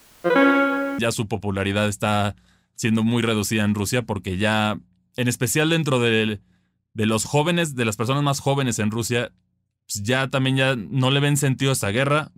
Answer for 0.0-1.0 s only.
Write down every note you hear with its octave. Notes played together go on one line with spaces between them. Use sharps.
F3
B4
C#4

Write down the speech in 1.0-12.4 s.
ya su popularidad está siendo muy reducida en Rusia porque ya, en especial dentro de, de los jóvenes, de las personas más jóvenes en Rusia, pues ya también ya no le ven sentido a esta guerra.